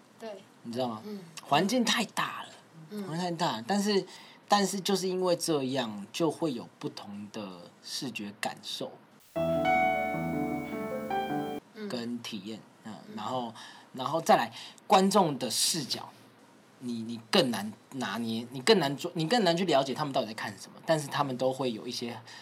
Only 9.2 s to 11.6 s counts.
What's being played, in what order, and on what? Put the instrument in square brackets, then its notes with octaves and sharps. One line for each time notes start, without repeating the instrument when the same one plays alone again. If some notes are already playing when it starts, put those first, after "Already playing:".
[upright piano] E2 [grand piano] E5
[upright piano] D3
[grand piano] F#5
[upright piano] A3
D4
E2
D3
D3
A3
C4
[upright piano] G4 [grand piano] G5
[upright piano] D3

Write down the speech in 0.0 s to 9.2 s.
对，你知道吗？嗯。环境太大了，环境太大了，但是但是就是因为这样，就会有不同的视觉感受